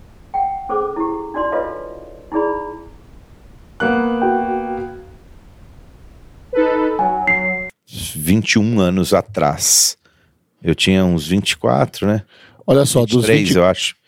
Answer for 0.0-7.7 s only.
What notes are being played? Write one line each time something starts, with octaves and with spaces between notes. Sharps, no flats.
F#5 G5
C#4 G#4 A4 C5 D6
E4 G4
D4 D#4 F#4 D5 C6
F4 A4 B4 C#5 D#5 F5
D#4 E4 G#4 D5 B5
A#3 B3 F#6
F#4 G5
D#4 A4 B4
F#3 G#5
C7